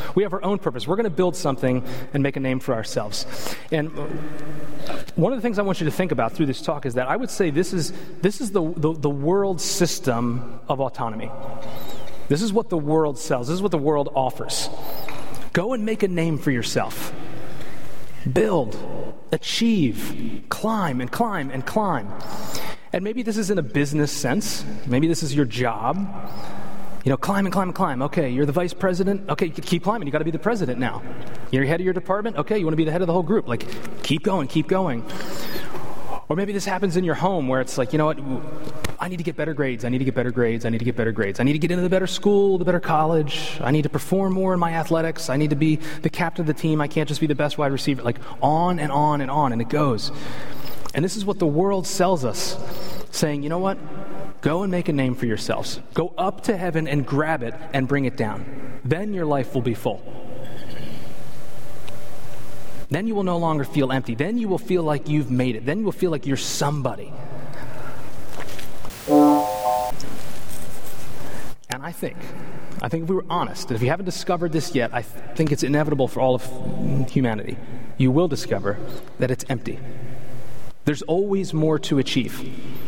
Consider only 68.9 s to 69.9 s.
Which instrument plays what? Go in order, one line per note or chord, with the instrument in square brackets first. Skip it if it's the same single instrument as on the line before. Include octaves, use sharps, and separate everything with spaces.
[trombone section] D3 [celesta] C5
[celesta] D#5 F#5 A5 C6
C5
D#5 F#5 A5 C6